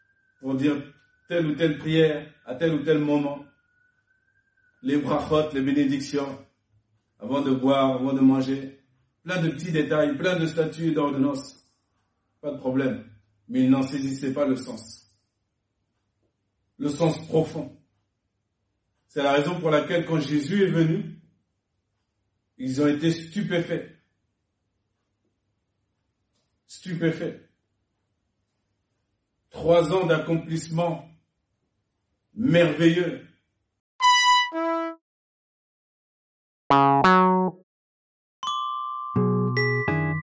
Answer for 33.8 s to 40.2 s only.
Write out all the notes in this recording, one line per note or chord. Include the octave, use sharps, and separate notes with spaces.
B5
E4
C#3
F#3
C6 D6
B2 F#3 G#4
G#4 B6
F#2 D#3 D4 E4 G#4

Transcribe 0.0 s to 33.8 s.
pour dire telle ou telle prière à tel ou tel moment. Les brachot, les bénédictions, avant de boire, avant de manger. Plein de petits détails, plein de statuts et d'ordonnances. Pas de problème. Mais ils n'en saisissaient pas le sens. Le sens profond. C'est la raison pour laquelle quand Jésus est venu, ils ont été stupéfaits. Stupéfaits trois ans d'accomplissement merveilleux